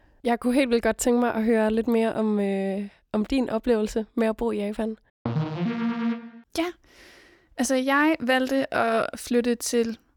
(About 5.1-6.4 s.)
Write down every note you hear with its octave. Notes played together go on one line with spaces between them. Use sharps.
A#2
D#3
D#3
F3
A#3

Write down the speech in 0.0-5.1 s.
Jeg kunne helt vildt godt tænke mig at høre lidt mere om, øh, om din oplevelse med at bo i Japan.